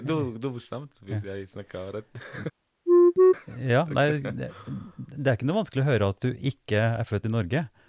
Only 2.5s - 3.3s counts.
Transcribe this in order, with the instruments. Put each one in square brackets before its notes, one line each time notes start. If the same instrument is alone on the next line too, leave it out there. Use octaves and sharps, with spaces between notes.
[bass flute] F4
F#4